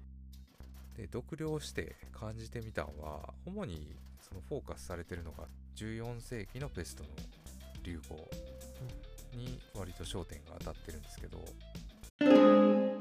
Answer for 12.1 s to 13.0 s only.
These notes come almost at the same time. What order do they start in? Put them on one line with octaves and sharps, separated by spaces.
D4 C4 G#4 G#3